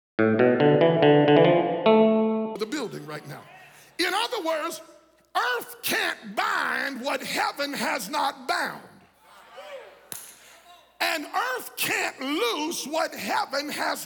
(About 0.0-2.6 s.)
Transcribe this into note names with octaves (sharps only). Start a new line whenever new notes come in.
A2
B2
D3
E3
D3
D3
E3
F3
A3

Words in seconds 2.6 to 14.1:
the building right now. In other words, earth can't bind what heaven has not bound. And earth can't loose what heaven has